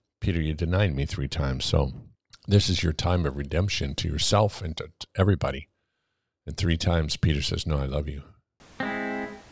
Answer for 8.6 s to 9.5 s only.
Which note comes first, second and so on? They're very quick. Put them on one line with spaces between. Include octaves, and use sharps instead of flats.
C4 G#3 E4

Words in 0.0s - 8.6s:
Peter, you denied me three times. So this is your time of redemption to yourself and to, everybody. And three times Peter says, No, I love you.